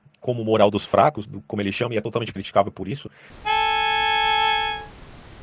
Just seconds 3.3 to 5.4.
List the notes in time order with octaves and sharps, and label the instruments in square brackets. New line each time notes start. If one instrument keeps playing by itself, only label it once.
[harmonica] A4 G#5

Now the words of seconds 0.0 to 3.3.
como moral dos fracos, como ele chama, e é totalmente criticável por isso.